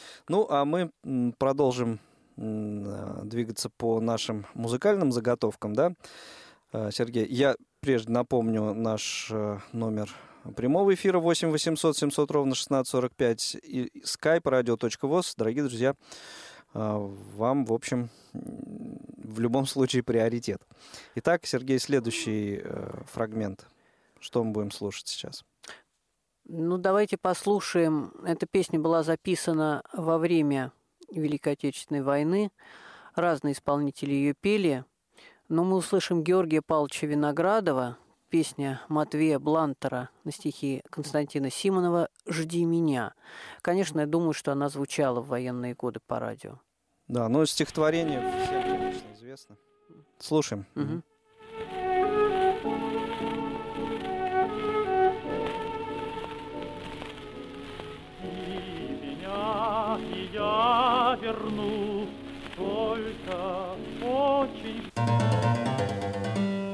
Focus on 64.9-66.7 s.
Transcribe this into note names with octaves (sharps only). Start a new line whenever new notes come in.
A#2
A#2
A2
F2
A#2
A#2
C3
G2
G2
G2
G2
A2
G3